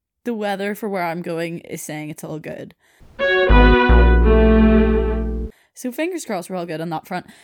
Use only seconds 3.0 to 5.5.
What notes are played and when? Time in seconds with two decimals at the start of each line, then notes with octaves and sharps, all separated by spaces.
3.18 F#4 C#5
3.50 G#1 B3 F#4 B4
3.89 A#1
4.23 A3 G4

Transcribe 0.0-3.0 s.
the weather for where I'm going is saying it's all good.